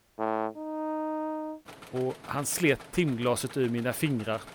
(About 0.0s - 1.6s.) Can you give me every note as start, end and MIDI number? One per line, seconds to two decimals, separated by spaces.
0.18 0.47 45
0.57 1.55 63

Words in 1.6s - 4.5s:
Och han slet timglaset ur mina fingrar.